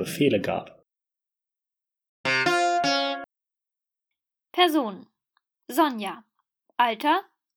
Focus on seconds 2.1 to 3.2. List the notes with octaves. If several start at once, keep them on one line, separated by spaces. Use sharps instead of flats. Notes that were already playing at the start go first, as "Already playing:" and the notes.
C3
F4
C#4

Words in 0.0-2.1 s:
Befehle gab.